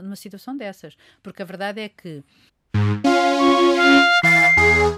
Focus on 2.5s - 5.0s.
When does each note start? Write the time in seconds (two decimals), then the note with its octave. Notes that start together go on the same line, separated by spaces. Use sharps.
2.74 G#2
3.04 C#4 F4 F5
3.39 C#6
3.76 F5
4.23 E3 F5 A6 C7
4.57 E2 G#4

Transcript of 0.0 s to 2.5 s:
numa situação dessas. Porque a verdade é que